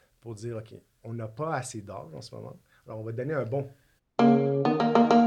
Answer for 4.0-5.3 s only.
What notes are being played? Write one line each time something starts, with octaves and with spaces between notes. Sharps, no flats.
C#3 A#3
D#3 B3
A#3
A#3
A#3